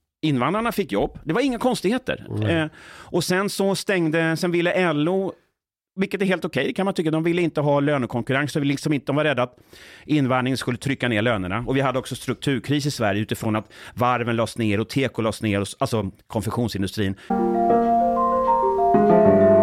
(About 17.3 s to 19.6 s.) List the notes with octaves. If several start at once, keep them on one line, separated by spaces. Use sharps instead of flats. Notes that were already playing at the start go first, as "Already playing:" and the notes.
Already playing: G3 A#3 G5
F4
F5
A#3 A#4
F5
C5
C6
C5
A#5
G4
F5
G#3 G#4
F3 E5
G2 G4
E5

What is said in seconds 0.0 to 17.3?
Invandrarna fick jobb, det var inga konstigheter. Eh, och sen så stängde, sen ville LO, vilket är helt okej kan man tycka, de ville inte ha lönekonkurrens, de, ville liksom inte, de var rädda att invandringen skulle trycka ner lönerna. Och vi hade också strukturkris i Sverige utifrån att varven lades ner och teko lades ner, och, alltså konfektionsindustrin.